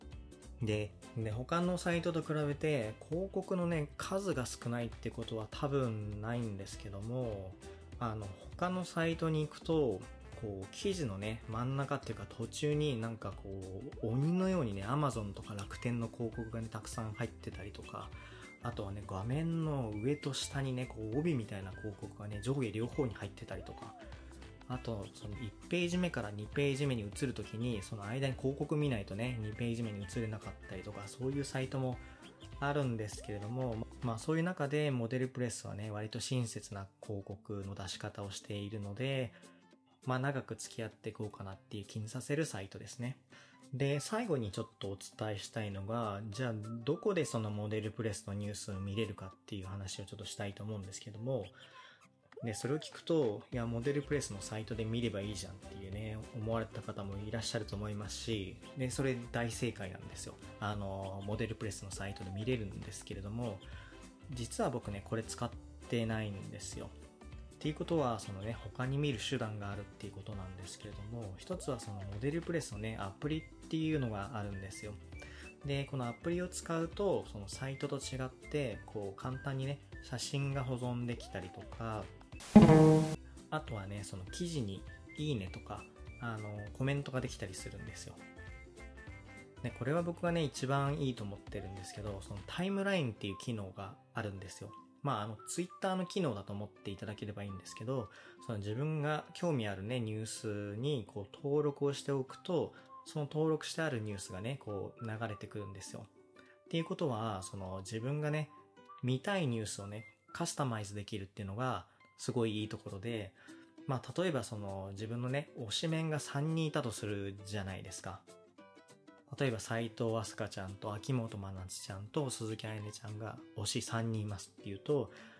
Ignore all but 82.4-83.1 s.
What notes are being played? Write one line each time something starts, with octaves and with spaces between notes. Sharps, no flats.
G#3
E3
D#3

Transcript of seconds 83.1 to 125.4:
あとはね、その記事にいいねとか、あの、コメントができたりするんですよ。で、これは僕がね、一番いいと思ってるんですけど、そのタイムラインっていう機能があるんですよ。まあ、あの、ツイッターの機能だと思っていただければいいんですけど、その自分が興味あるね、ニュースにこう登録をしておくと、その登録してあるニュースがね、こう流れてくるんですよ。っていうことは、その自分がね、見たいニュースをね、カスタマイズできるっていうのが、すごいいいところで、まあ、例えばその自分のね、推しメンが3人いたとするじゃないですか。例えば斎藤飛鳥ちゃんと秋元真夏ちゃんと鈴木彩音ちゃんが推し3人いますっていうと、